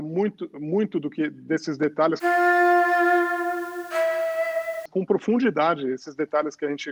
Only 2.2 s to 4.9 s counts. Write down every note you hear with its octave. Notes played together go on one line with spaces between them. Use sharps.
F4
E5